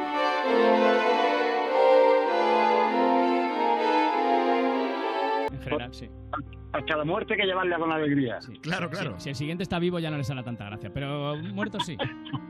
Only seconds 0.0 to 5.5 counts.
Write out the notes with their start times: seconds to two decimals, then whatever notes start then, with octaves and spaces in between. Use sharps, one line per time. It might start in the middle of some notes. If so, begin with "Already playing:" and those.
Already playing: D4 F#4 A4
0.15 C5 D5
0.45 A3 C4 F4 A4 A#4 C5
0.76 A4 B4
1.06 A#3 D4 F#4
1.66 D4 G4 A#4 C5
2.27 A3 D4 F4 G#4 A4 B4
2.88 C4 F4 A4 A#4
3.18 A4
3.49 A#3 D#4 G#4 A#4
3.79 A4 B4
4.10 C4 F4 G#4 A#4
4.71 C#4 E4 G4
5.02 A4